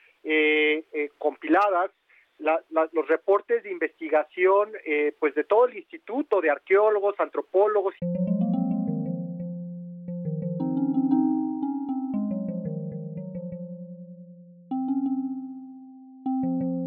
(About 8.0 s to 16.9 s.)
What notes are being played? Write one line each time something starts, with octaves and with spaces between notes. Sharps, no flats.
F3
F#3
G#3
A#3
C4
G#3
D#3
F3
F3
F3
D#3
F3
C4 D#4
C#4
C4
C4 D#4
C#4
C4
G#3
F#3
F3
D#3
D#3
F#3
F3
F3
C4
C#4
C4
C4
F3
F3